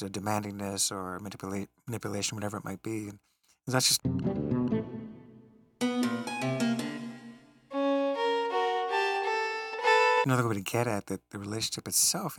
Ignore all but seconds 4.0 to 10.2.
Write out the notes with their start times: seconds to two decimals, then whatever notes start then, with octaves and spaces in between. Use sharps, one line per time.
4.05 F#2 C3
4.22 E1 B2 G3
4.36 D2
4.51 B2
4.71 A1 A3
5.81 B3
6.03 A#2
6.27 G#5
6.41 C3
6.60 A#3
6.79 D3
7.71 C#4
8.16 A#4
8.51 F#4 A#4
8.90 G4 A5
9.24 A4
9.80 A4 B4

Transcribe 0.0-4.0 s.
a demandingness or manipulate manipulation, whatever it might be. And that's just